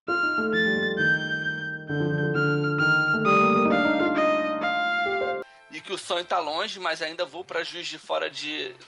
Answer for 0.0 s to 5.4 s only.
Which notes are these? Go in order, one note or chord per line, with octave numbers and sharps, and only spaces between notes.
F4 F6
D#4
A3
F3 A6
G3
A3
D#3 G6
D3 G6
F3
D3
F3
D3 F6
D#3 F6
A3
G3 D#6
A#3
A#3
D#4
D4 F5
D#4
F4
D#5
F5
G4
C5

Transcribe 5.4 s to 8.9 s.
E que o sonho tá longe, mas ainda vou para Juiz de Fora de,